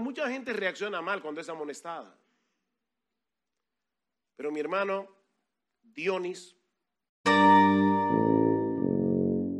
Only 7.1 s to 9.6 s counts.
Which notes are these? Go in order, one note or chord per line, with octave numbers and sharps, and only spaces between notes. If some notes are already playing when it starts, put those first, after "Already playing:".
G2 A#4 D5 A#5
A1
F#1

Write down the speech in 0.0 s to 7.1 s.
Mucha gente reacciona mal cuando es amonestada. Pero mi hermano Dionis,